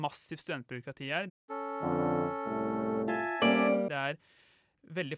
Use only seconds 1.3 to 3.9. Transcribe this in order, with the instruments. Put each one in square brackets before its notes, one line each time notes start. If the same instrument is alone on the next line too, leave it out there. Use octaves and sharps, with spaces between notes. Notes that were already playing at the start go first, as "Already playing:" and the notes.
[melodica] C#4 A4
[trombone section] F2 D3
C2 A2 A3
[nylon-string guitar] F4 [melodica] E5 G#5 A5
[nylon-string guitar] G3 A#3 [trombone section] A3 C4 C#4 [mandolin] D5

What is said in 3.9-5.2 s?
Det er veldig